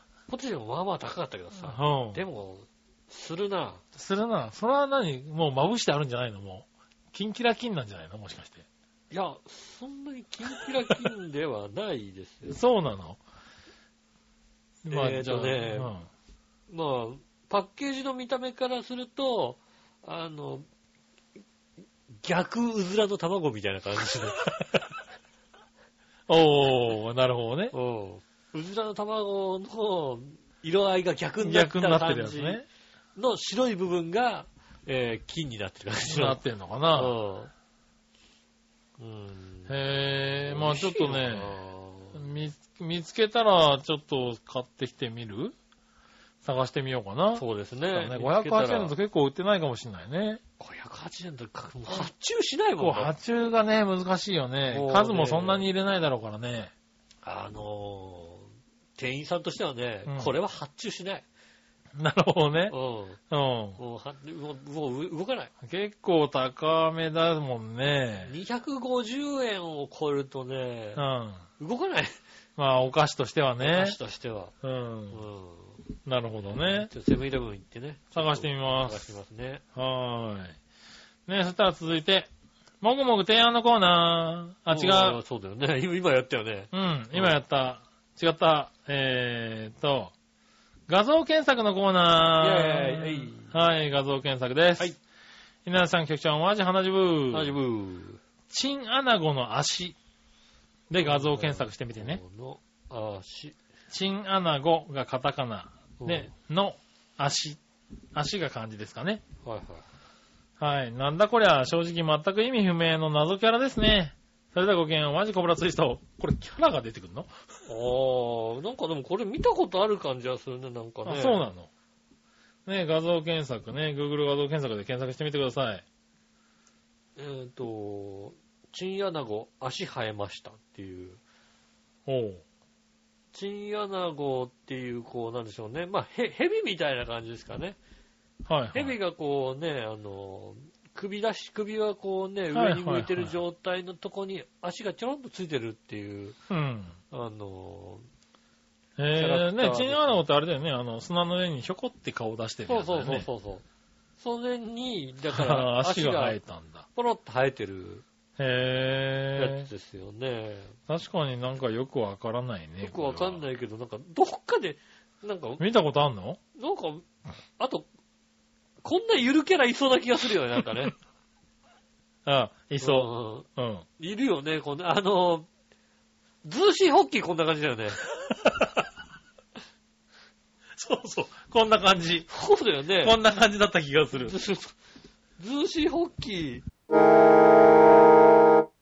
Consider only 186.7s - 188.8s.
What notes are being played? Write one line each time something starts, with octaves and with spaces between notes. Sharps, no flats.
D#3 A3 D#4 E4 G#4 A#4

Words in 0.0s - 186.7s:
ポテチもまあまあ高かったけどさ。うん。でも、するな。するな。それは何？もうまぶしてあるんじゃないの？もう。キンキラキンなんじゃないの？もしかして。いや、そんなにキンキラキンではないですよ。そうなの？えーとねうんまあ、パッケージの見た目からすると、あの、逆うずらの卵みたいな感じで。おー、なるほどね。うずらの卵の色合いが逆になった逆になってるやつね。の白い部分が、えー金になってる感じの。なってんのかな。うん。うん。へー、まあちょっとね、ね。見、見つけたらちょっと買ってきてみる？探してみようかな。そうですね。ね580円だと結構売ってないかもしれないね。580円だと発注しないもんね。発注がね、難しいよね。ね数もそんなに入れないだろうからね。あのー、店員さんとしてはね、うんこれは発注しない。なるほどねう。ん。うん。もうもう動かない。結構高めだもんね。250円を超えるとね う、ん。動かない。まあ、お菓子としてはねお菓子。としては。う。うんん。なるほどね。ちょっとセブンイレブン行ってね。探してみま探しますね。はーい。ねそしたら続いて、もぐもぐ提案のコーナー。あ、違う。う。そうだよね。今 今やったよね。うん、今やった。違った。えーっと、画像検索のコーナー。イェーイはい、画像検索です。はい。稲田さん局長、マジ花ジブー。大丈夫。チンアナゴの足で画像検索してみてね。この足。チンアナゴがカタカナ。で、の足。足が漢字ですかね。はいはい。はい。なんだこりゃ、正直全く意味不明の謎キャラですね。それではごきげんよう、マジコブラツイスト。これキャラが出てくるの、あー、なんかでもこれ見たことある感じはするね、なんかね。あ、そうなの。ね画像検索ね、Google 画像検索で検索してみてください。えっ、と、チンアナゴ足生えましたっていう。おう。チンアナゴっていう、こう、なんでしょうね。まあ、へ、蛇みたいな感じですかね。はい、はい。蛇がこうね、あの、首出し、首はこうね、上に向いてる状態のとこに足がちょろんとついてるっていう、うん。あの、えー、ねチンアナゴってあれだよね、あの、砂の上にひょこって顔出してるそうそう。そうそうそう。それに、だから 足が生えたんだ。ポロッと生えてるやへつですよね。ー。確かになんかよくわからないね。よくわかんい。ないけど、なんか、どっかで、なんか、見たことあんの？なんか、あと、こんなゆるキャラいそうな気がするよね、なんかね。あ、いそうん。う。うん。いるよね、こんな、あの、ズーシーホッキーこんな感じだよね。そうそう。こんな感じ。そうだよね。こんな感じだった気がするズ。ズーシーホッキー。